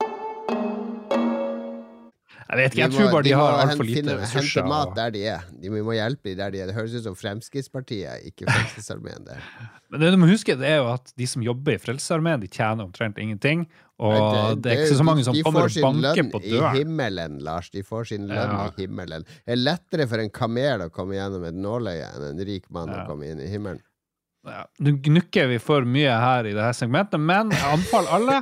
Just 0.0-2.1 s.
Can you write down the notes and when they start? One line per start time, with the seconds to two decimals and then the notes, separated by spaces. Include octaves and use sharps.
0.01 A4
0.49 G#3 A#3
1.11 A#3 E4 C#5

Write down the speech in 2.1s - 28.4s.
Jeg vet ikke, jeg må- tror bare de har må altfor lite finne- ressurser. Hente mat der de er. De må hjelpe de der de er. Det høres ut som Fremskrittspartiet, ikke Frelsesarmeen. Men det du må huske, det er jo at de som jobber i Frelsesarmeen, de tjener omtrent ingenting. Og det, det, er ikke så mange som kommer og banker på døren. de får sin lønn i himmelen, Lars. De får sin lønn Ja. i himmelen. Det er lettere for en kamel å komme gjennom et nåløye enn en rik mann å komme inn i himmelen. Ja, Nå gnukker vi for mye her i det her segmentet, men jeg anbefaler alle